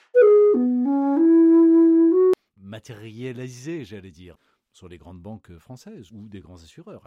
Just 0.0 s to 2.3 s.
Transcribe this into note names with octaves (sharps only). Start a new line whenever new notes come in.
B4
G#4
B3
C#4
E4
F#4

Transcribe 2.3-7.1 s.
matérialisé, j'allais dire, sur les grandes banques françaises ou des grands assureurs.